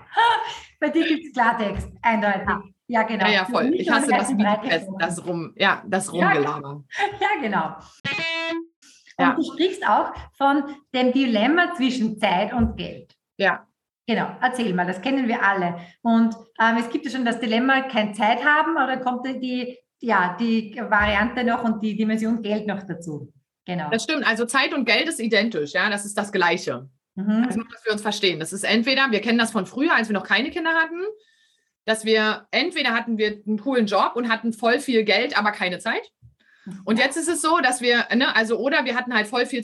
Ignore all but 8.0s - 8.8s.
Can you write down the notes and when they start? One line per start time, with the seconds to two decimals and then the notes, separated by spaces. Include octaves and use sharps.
8.05 C#4
8.12 G#4
8.19 E4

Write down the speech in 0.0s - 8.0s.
Bei dir gibt es Klartext, eindeutig. Ja, genau. Ja, ja, voll. Ich hasse das Formen. das rum, ja, das Ja. Rumgelaber. Ja, genau.